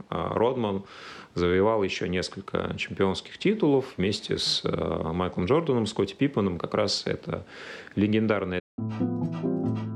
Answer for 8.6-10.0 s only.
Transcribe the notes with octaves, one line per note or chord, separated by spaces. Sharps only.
A2
F3 B3
E3
G3 C4 F4
A2